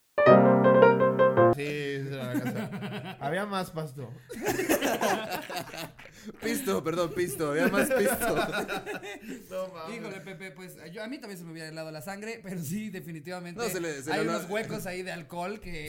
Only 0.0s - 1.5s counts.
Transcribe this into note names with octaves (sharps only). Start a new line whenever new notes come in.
D5
C3 G3 A#3 D#5
C5
C5
C5
A#4
C5
C5
A#2 C5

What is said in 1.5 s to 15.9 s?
Sí, esa era la casa. Había más pasto. Pisto, perdón, pisto. Había más pisto. No mames. Híjole, Pepe, pues yo, a mí también se me hubiera helado la sangre, pero sí, definitivamente No, se le- se hay unos huecos ahí de alcohol que...